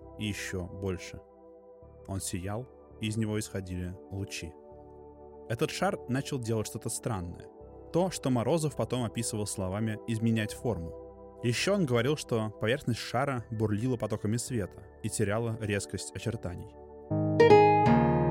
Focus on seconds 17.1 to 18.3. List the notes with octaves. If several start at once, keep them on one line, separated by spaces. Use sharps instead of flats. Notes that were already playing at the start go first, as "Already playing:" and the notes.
Already playing: G#2 D#3
A#4
G#4
D#2 C#3 F3